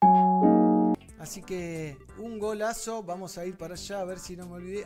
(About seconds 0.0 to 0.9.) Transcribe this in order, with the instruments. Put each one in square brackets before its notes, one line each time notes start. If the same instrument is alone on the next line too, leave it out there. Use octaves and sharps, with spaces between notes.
[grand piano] F#3 [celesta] G#5
[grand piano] A#3 D#4 G#4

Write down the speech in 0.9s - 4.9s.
Así que un golazo, vamos a ir para allá a ver si no me olvidé.